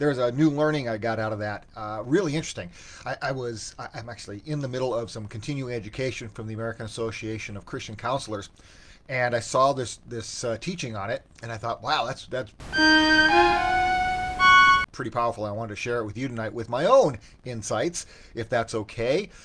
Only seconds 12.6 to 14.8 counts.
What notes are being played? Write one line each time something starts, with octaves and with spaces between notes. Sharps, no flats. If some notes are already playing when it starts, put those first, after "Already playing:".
D#4 G6
F4 G#5
F#5
C#6 F#6